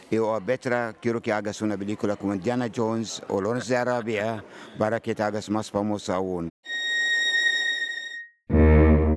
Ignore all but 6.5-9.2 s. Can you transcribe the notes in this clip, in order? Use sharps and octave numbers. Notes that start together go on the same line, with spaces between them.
A#6
D#2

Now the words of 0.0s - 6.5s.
o a Betra. Quiero que hagas una película como Diana Jones o Lawrence de Arabia para que te hagas más famoso aún.